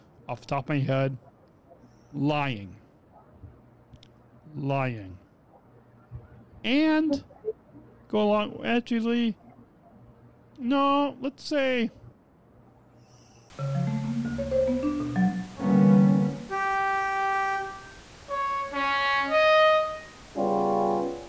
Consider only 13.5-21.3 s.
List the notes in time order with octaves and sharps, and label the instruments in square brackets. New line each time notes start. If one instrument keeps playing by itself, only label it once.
[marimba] C#3
F3
A3
A#3
D2
C#5
C5
B3
D4
B2
F#3
[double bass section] D3 E3 G3 A#3 B3 C#4
[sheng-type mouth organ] G4
[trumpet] C#5
C#4
D#5
[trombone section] C#3 G3 B3 C#4 F4